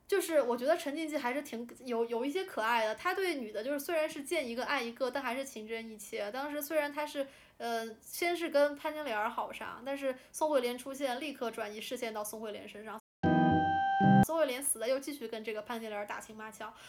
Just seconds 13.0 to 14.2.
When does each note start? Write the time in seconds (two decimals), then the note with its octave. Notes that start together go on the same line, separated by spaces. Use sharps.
13.23 F#2 E3 B3 D#4 G5
14.00 C3 D#3 G3